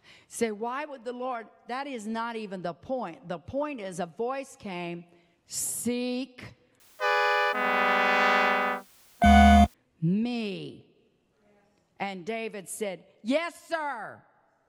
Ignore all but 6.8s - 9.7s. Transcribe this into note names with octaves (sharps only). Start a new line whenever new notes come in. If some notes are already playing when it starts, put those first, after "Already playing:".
G#4 B4 D5
G3 G#3 B3
D2 G#3 B3 F5 F#5